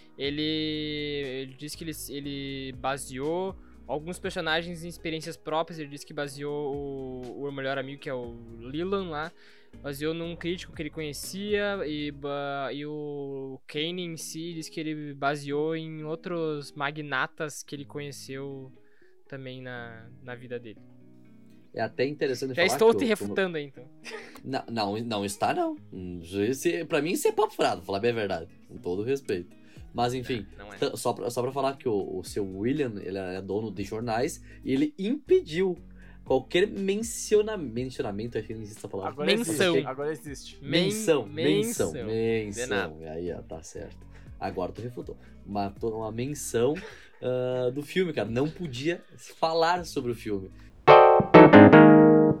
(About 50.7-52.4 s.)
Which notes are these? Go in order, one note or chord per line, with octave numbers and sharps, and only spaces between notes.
F#4 A4 C5 D5 D#5 G5
E3 F#3 D#4 A4
G#2 G#3 C4 D4
D#3 G#3 A#3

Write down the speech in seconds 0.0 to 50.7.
ele, ele diz que ele, ele baseou alguns personagens em experiências próprias, ele disse que baseou o, o melhor amigo, que é o Leland lá, baseou num crítico que ele conhecia, e, e o Kane em si diz que ele baseou em outros magnatas que ele conheceu também na, na vida dele. É até interessante Já falar estou te o- refutando aí, então. Não, não, não está, não. Esse, pra mim, isso é papo furado, falar bem a verdade. Com todo respeito. Mas, enfim, Não é. t- só, pra, só pra falar que o, o seu William, ele é dono de jornais, e ele impediu qualquer mencionamento, mencionamento, acho que não existe essa palavra. Agora Menção. existe. Agora existe. Men- menção, menção, menção. menção. Aí, ó, tá certo. Agora tu refutou. Uma, to- uma menção ah, do filme, cara. Não podia falar sobre o filme.